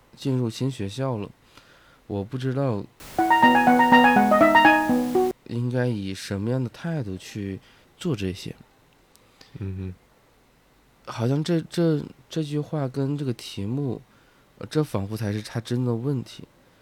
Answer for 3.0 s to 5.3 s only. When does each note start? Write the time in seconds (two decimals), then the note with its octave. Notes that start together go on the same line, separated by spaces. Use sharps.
3.19 E4 F#5
3.30 A#5
3.43 B3 A#5
3.55 G#5
3.67 B3 F#5
3.79 A#5
3.92 B3 A#5
4.04 G#5
4.16 G#3 F#5
4.31 D#5
4.41 D#4 E5
4.55 A#5
4.65 D#4 G#5
4.89 B3
5.15 F#4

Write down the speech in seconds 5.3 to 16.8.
应该以什么样的态度去做这些。嗯哼，好像这这这句话跟这个题目，这仿佛才是他真的问题。